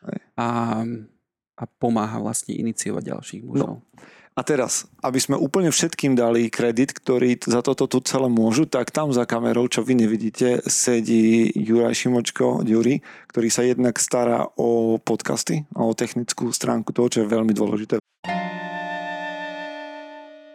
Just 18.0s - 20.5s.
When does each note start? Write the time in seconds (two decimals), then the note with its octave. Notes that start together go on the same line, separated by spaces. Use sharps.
18.24 F3 F#3 D4 F4 D#5 A5 A#5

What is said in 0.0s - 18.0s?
a, a pomáha vlastne iniciovať ďalších mužov. No. A teraz, aby sme úplne všetkým dali kredit, ktorí za toto tu celé môžu, tak tam za kamerou, čo vy nevidíte, sedí Juraj Šimočko, Juri, ktorý sa jednak stará o podcasty a o technickú stránku toho, čo je veľmi dôležité,